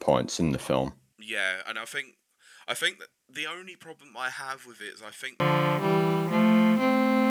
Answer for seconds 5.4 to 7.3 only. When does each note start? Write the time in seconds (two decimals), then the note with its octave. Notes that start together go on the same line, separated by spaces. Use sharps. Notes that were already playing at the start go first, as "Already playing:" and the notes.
Already playing: D3 F3
5.81 E3 G3
6.30 F3 A3
6.79 A3 C4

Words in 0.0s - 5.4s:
points in the film. Yeah, and I think I think that the only problem I have with it is I think